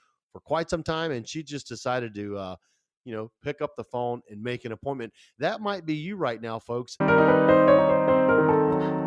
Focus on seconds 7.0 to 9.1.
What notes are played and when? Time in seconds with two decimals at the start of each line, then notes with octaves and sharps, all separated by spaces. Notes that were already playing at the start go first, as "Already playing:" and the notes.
Already playing: D#3 G3 C4
7.08 A#4
7.18 D#4
7.28 B4
7.48 D#4 C5
7.68 C#5
7.79 D#4
7.89 C5
8.08 C4 C5
8.29 A#4
8.38 D#3
8.49 A4
8.68 F#3